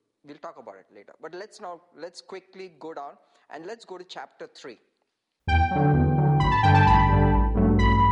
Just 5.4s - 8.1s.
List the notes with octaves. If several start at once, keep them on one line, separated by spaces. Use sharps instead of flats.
E2 G5
D3 F#3
E2
D3 F#3
A1 B5
A5
G2 D3 G5
A5
A1 B5
G2 D3
A1
G2 F#3 A3
A1 B5